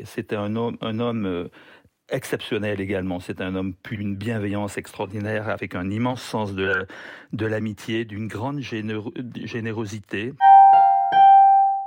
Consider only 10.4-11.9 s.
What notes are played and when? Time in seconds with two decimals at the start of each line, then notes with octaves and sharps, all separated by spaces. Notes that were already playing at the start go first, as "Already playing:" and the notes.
Already playing: G5 A#5
10.73 F5
11.12 G5